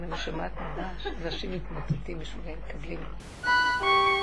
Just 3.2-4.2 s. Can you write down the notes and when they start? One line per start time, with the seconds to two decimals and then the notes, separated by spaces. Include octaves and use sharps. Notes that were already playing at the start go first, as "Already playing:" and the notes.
3.44 B5 F#6
3.80 G4 C#6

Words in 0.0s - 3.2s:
אני שומעת ממש. אנשים מתמוטטים, משוגעים, מקבלים